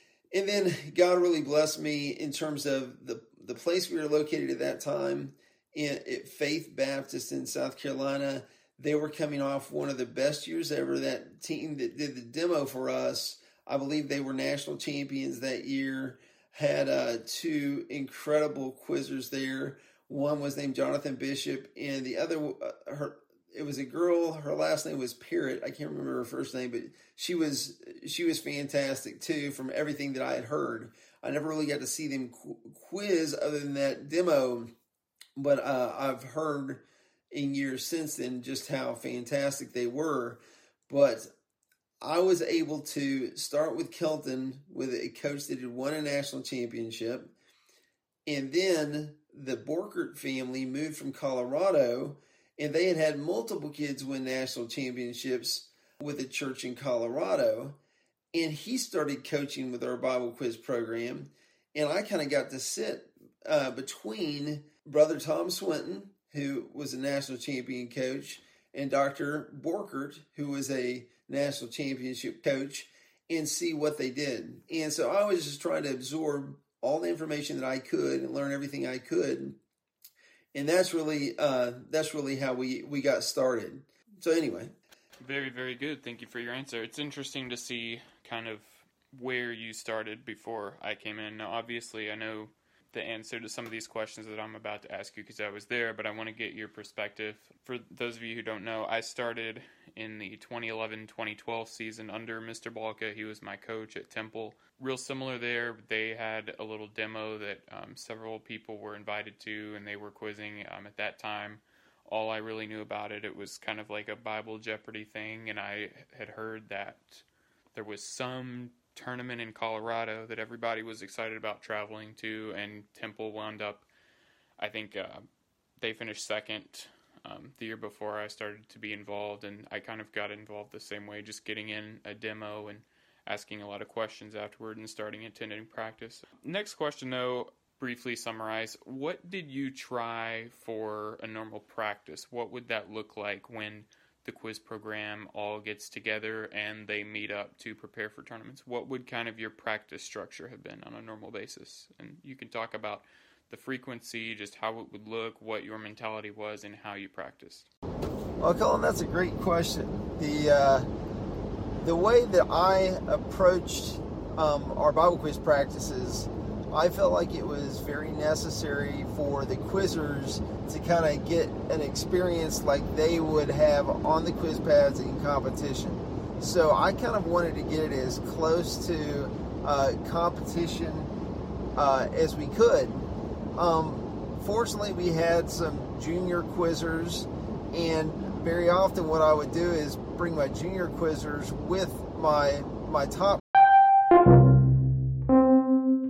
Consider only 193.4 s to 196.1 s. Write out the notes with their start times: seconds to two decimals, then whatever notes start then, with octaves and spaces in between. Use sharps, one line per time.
193.55 G5
194.11 F4
194.26 C2
195.29 C4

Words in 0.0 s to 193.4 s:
And then God really blessed me in terms of the the place we were located at that time in at Faith Baptist in South Carolina. They were coming off one of the best years ever. That team that did the demo for us, I believe they were national champions that year. Had uh, two incredible quizzers there. One was named Jonathan Bishop, and the other uh, her it was a girl. Her last name was Parrott. I can't remember her first name, but she was she was fantastic too. From everything that I had heard, I never really got to see them quiz other than that demo, but uh, I've heard in years since then just how fantastic they were. But I was able to start with Kelton with a coach that had won a national championship, and then the Borkert family moved from Colorado and they had had multiple kids win national championships with a church in Colorado. And he started coaching with our Bible quiz program. And I kind of got to sit uh, between Brother Tom Swinton, who was a national champion coach, and Dr. Borkert, who was a national championship coach, and see what they did. And so I was just trying to absorb all the information that I could and learn everything I could and that's really uh, that's really how we we got started. So anyway, very very good. Thank you for your answer. It's interesting to see kind of where you started before I came in. Now, obviously, I know the answer to some of these questions that I'm about to ask you because I was there, but I want to get your perspective. For those of you who don't know, I started in the 2011 2012 season under Mr. Balka. He was my coach at Temple. Real similar there. They had a little demo that um, several people were invited to, and they were quizzing um, at that time. All I really knew about it, it was kind of like a Bible Jeopardy thing, and I had heard that there was some tournament in Colorado that everybody was excited about traveling to, and Temple wound up. I think uh, they finished second um, the year before I started to be involved, and I kind of got involved the same way, just getting in a demo and asking a lot of questions afterward and starting attending practice. Next question, though, briefly summarize what did you try for a normal practice? What would that look like when the quiz program all gets together and they meet up to prepare for tournaments, what would kind of your practice structure have been on a normal basis? And you can talk about the frequency, just how it would look, what your mentality was, and how you practiced. Well, Colin, that's a great question. The uh, the way that I approached um, our Bible quiz practices I felt like it was very necessary for the quizzers to kind of get an experience like they would have on the quiz pads in competition. So I kind of wanted to get it as close to uh, competition uh, as we could. Um, fortunately, we had some junior quizzers, and very often what I would do is bring my junior quizzers with my my top